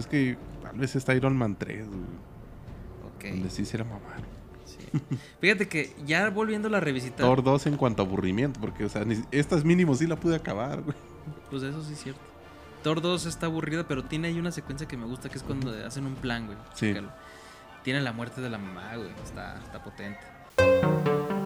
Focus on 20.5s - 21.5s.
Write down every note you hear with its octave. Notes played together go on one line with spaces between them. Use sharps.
F#2 C5
D#3 F#3
D3
G3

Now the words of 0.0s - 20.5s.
Es que tal vez está Iron Man 3, güey. Ok. Donde sí se la mamaron. sí. Fíjate que ya volviendo a revisitar. Thor 2 en cuanto a aburrimiento. Porque, o sea, ni- estas mínimo sí la pude acabar, güey. Pues eso sí es cierto. Thor 2 está aburrida, pero tiene ahí una secuencia que me gusta, que es cuando hacen un plan, güey. Sí. Tiene la muerte de la mamá, güey. Está, está potente.